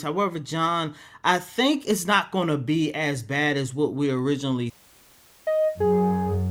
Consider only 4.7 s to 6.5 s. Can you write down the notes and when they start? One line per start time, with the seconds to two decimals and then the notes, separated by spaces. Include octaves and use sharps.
5.47 D#5
5.80 F#2 G#4